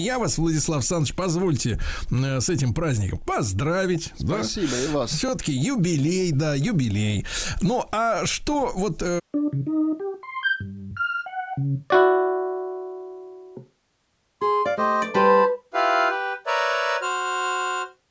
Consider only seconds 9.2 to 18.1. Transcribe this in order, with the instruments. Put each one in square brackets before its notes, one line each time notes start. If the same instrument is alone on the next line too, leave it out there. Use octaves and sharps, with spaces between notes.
[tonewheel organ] D4
C#3
D#4
G4
C6
G6
G2
F6
F#5
C#3
[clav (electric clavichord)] E4 F#4 D5
[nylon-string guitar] G#4 [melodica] C6
[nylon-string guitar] D5 [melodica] F5
[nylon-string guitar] A3 [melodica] G4 C5 D#5
[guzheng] D5
[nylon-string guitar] G3 G4 [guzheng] B4 [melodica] C5 A5 B5
[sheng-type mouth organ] E4 F4 G4 B4 F5
G4 B4
A#4 B4 C#5 D5 E5 A#5
F#4 C5 F6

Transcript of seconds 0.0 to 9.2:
я вас, Владислав Александрович, позвольте с этим праздником поздравить. да? Спасибо и вас. Все-таки юбилей, да, юбилей. Ну, а что, вот